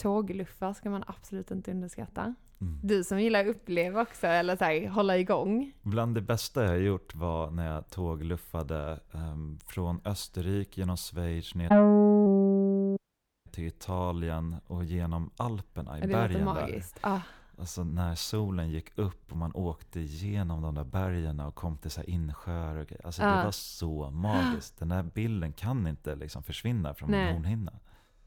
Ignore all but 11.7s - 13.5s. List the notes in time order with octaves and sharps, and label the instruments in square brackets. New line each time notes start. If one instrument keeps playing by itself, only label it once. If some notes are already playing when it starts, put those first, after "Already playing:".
Already playing: [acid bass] G#3
G3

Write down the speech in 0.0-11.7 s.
tågluffar ska man absolut inte underskatta. Mm. Du som gillar att uppleva också, eller så här, hålla igång. Bland det bästa jag gjort var när jag tågluffade um, från Österrike genom Schweiz ner